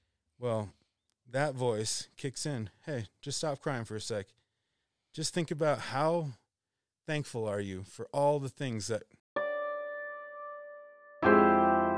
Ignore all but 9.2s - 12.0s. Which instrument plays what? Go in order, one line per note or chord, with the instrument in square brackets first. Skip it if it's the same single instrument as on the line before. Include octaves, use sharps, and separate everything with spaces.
[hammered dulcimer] D5
[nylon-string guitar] F2 G#3 [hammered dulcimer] E4 G4 C5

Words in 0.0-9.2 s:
Well, that voice kicks in. Hey, just stop crying for a sec. Just think about how thankful are you for all the things that